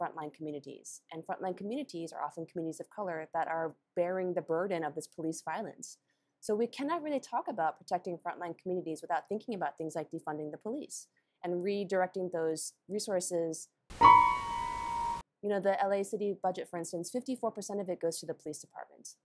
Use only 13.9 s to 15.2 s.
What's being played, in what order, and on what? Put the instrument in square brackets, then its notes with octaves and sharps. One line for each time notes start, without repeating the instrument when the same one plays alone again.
[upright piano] A#5 B5 C#6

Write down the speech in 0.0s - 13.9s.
frontline communities? And frontline communities are often communities of color that are bearing the burden of this police violence. So we cannot really talk about protecting frontline communities without thinking about things like defunding the police and redirecting those resources.